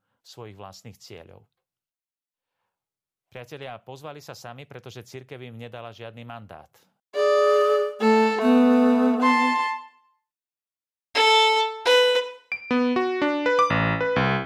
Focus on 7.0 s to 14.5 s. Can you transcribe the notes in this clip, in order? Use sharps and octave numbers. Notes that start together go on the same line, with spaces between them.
G#4 D5
A3 A4
A3 B3
A5 C6
A4
B4
D7
B3
F#4
D4
B4
D6
A1
B4
C2